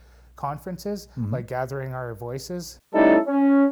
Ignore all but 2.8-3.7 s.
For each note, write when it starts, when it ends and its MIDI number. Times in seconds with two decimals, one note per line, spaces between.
2.94 3.17 55
2.94 3.17 57
2.94 3.17 61
2.94 3.17 63
2.94 3.17 64
2.94 3.17 69
3.27 3.64 61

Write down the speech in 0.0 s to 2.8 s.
conferences, mm-hmm. like gathering our voices